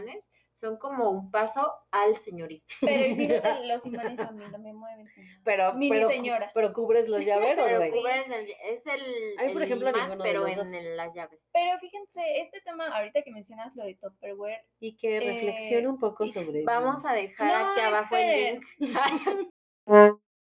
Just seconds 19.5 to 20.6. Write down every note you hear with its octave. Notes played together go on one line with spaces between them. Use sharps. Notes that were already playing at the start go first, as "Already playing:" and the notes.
G#3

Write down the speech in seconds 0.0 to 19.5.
Son como un paso al señorista. Pero y fíjate, los imanes a mí no me mueven. señora. Pero, Mini pero, señora. pero cubres los llaveros, Pero güey. cubres el- es el, A mí, por el ejemplo, imán, ninguno de pero los en, en las llaves. Pero fíjense, este tema, ahorita que mencionas lo de Tupperware, Y que Eh, reflexione un poco sobre Vamos a dejar No, aquí abajo esperen. el link.